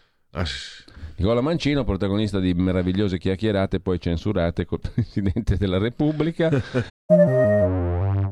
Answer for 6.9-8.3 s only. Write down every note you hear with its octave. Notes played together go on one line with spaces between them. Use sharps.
F3 D#5
D5
C3 D#5
G#2
F#2
F2
G2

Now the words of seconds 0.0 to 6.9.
Ah. Nicola Mancino, protagonista di meravigliose chiacchierate poi censurate col Presidente della Repubblica.